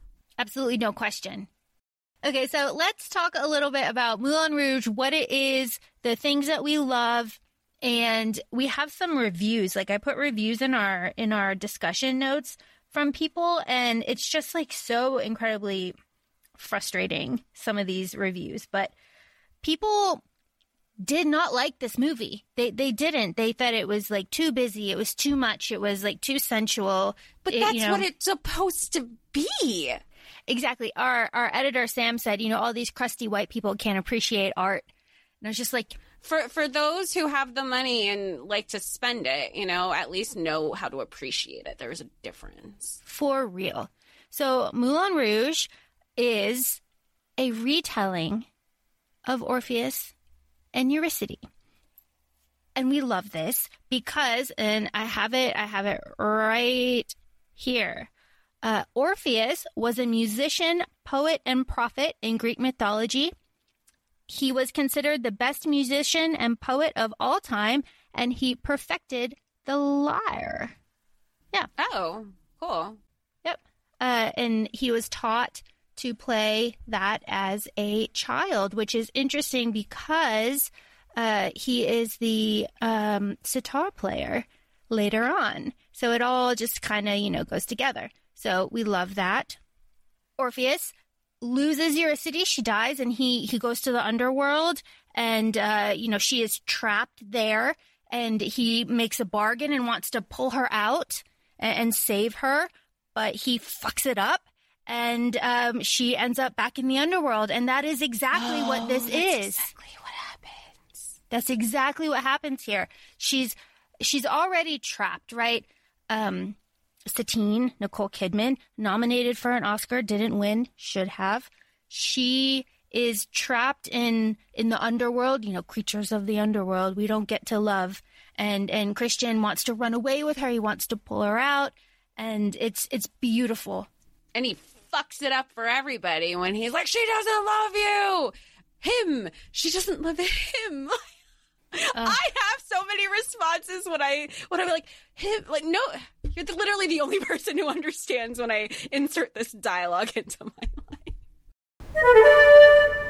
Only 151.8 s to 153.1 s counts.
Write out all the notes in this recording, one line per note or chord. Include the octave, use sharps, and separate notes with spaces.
D#5
B4
A4
D5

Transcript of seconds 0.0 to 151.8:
Absolutely no question. Okay, so let's talk a little bit about Moulin Rouge, what it is, the things that we love, and we have some reviews. Like I put reviews in our in our discussion notes from people, and it's just like so incredibly frustrating some of these reviews. But people did not like this movie. They they didn't. They thought it was like too busy. It was too much. It was like too sensual. but It- that's you know- what it's supposed to be Exactly. Our our editor Sam said, you know, all these crusty white people can't appreciate art. And I was just like, for for those who have the money and like to spend it you know at least know how to appreciate it there's a difference for real. So Moulin Rouge is a retelling of Orpheus and Eurydice. And we love this because, and I have it, I have it right here. Uh, Orpheus was a musician, poet, and prophet in Greek mythology. He was considered the best musician and poet of all time, and he perfected the lyre. Yeah. Oh cool Yep. Uh, and he was taught to play that as a child, which is interesting because uh, he is the um, sitar player later on. So it all just kind of, you know, goes together. So we love that. Orpheus loses Eurydice. She dies, and he he goes to the underworld, and uh, you know she is trapped there. And he makes a bargain and wants to pull her out and, and save her, but he fucks it up, and um, she ends up back in the underworld. And that is exactly what this is. exactly what happens That's exactly what happens here. She's she's already trapped, right? Um Satine, Nicole Kidman, nominated for an Oscar, didn't win, should have. She is trapped in in the underworld, you know, creatures of the underworld. We don't get to love. And and Christian wants to run away with her, he wants to pull her out, and it's it's beautiful. and he fucks it up for everybody when he's like she doesn't love you. Him. She doesn't love him. I have so many responses when I when I'm like him like no you're literally the only person who understands when I insert this dialogue into my life.